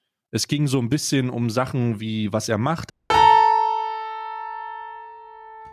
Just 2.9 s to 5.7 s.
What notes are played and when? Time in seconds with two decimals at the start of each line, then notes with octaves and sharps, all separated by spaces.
3.10 A4 A#5